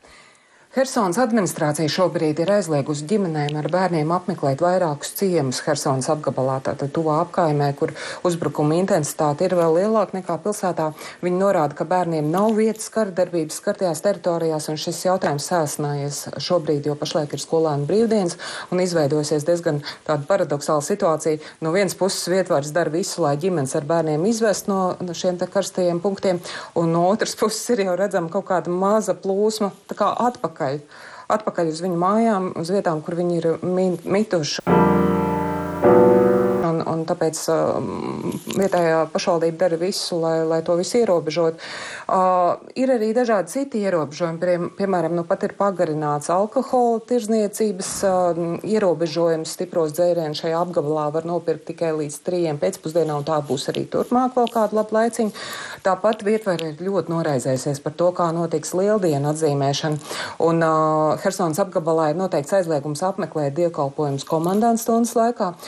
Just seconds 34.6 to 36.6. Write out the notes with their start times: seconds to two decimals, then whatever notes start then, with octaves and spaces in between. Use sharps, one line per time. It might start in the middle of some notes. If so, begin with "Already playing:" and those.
34.67 F2 D3 G3 A#3
35.83 C2 A#2 F#3 B3 D4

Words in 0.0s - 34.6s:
Helsinas administrācija šobrīd ir aizliegusi ģimenēm ar bērniem apmeklēt vairākus ciemus Helsinas apgabalā, tātad tuvā apkaimē, kur uzbrukuma intensitāte ir vēl lielāka nekā pilsētā. Viņi norāda, ka bērniem nav vietas karadarbības skartajās teritorijās, un šis jautājums sāsnājies šobrīd, jo pašlaik ir skolēnu brīvdienas un izveidosies diezgan tāda paradoxāla situācija. No vienas puses vietvārds dara visu, lai ģimenes ar bērniem izvest no šiem karstajiem punktiem, un no otras puses ir jau redzama kaut kāda maza plūsma atpakaļ atpakaļ atpakaļ uz viņu mājām, uz vietām, kur viņi ir mituši.